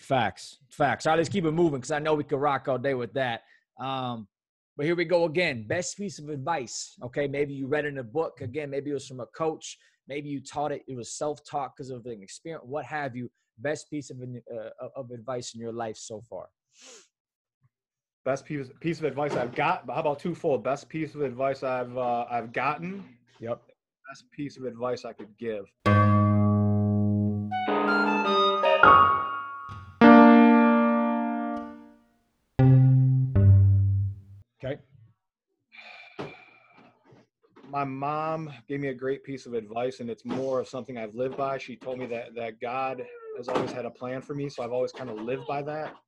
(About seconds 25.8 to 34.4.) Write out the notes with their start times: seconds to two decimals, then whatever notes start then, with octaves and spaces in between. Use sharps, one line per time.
25.86 G#2
27.51 F#5
27.68 D3 G#3 G#4
27.87 F6
28.06 A5
28.25 G3 D#6
28.63 C#5 D#5 A#5
28.83 C#6 D#6 F6
30.01 A#3 D4
32.59 C3
33.36 G2